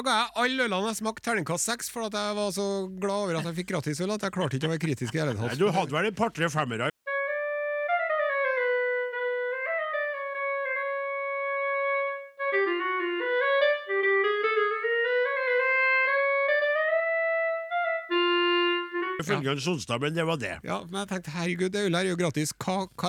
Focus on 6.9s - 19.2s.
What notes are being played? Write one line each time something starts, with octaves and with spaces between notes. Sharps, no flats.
C#5
D5
F5
E5
D#5
D5
C#5
C5
B4
B4
C5
E5
D#5
D5
C#5
C#5
C5
C#5
C#5
G4
F4
F#4
F4
B4
C#5
D5
G4
G4
G#4
A4
G#4
A4
A#4
B4
C#5
C5
B4
C5
C#5
D5
D5
D#5
E5
F5
E5
F4
F4
F#4